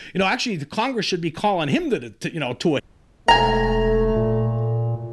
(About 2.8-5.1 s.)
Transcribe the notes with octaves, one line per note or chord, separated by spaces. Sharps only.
E1 A3 G#5 A#5
A#2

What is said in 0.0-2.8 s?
You know, actually, the Congress should be calling him to, to you know to a